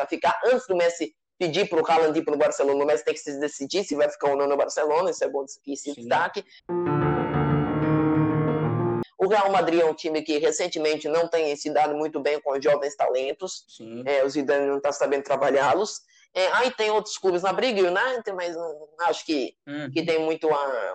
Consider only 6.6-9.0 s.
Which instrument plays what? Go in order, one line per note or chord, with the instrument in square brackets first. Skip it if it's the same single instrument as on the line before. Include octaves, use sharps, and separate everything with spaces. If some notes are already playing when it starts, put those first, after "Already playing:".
[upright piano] F3
D3
D2
A#3
D2
D2
D#3
D#3
D#3
D#3
D#3
A#3
A#2
F3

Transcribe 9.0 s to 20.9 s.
O Real Madrid é um time que recentemente não tem se dado muito bem com os jovens talentos, é, o Zidane não está sabendo trabalhá-los. É, aí tem outros clubes na briga, o United, mas não, acho que, hum. que tem muito a.